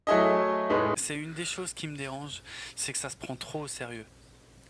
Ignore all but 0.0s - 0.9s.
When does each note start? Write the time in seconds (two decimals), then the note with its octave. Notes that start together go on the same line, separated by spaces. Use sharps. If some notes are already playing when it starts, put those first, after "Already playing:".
0.07 F#3 A3 E4 G#4 D#5
0.70 A2 G#3 B3 D#4 G#4